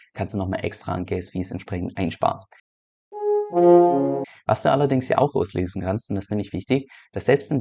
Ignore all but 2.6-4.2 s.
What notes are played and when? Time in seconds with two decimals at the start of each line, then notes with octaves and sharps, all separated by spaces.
3.13 G#4
3.53 F3
3.90 C#3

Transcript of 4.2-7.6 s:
Was du allerdings ja auch auslesen kannst, und das finde ich wichtig, dass selbst an